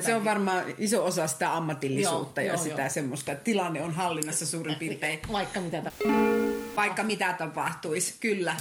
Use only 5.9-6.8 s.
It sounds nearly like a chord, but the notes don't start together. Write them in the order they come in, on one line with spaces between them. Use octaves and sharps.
G#4 A3 C#4 A#4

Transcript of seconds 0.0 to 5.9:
Se on varmaan iso osa sitä ammatillisuutta Joo, ja joo, sitä joo. semmoista, että tilanne on hallinnassa suurin piirtein. Vaikka mitä tapahtuu.